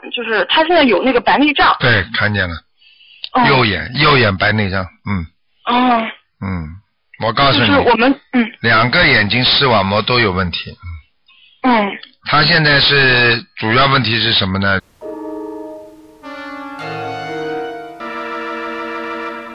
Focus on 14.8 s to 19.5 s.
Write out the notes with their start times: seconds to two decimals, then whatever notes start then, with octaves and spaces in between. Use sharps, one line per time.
15.01 D#4 E4 G#4 A4 D#5 A#5
16.23 C#4 D4
16.79 A2 D#3 A4 D#5 F5 F#5
17.27 D#4 E4 A#4
18.00 A#3 E4 D5